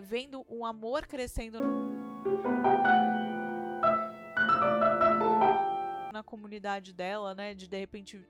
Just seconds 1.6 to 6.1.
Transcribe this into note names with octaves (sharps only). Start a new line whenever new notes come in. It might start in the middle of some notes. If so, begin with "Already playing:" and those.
Already playing: B3 C#4 C#5
G4
B3 B4
G4 G5
F#5 F#6
E5 E6
F#6
E6
D5 D6
E5 E6
E5 E6
A4 A5
G4 G5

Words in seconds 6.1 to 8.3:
na comunidade dela, né? De de repente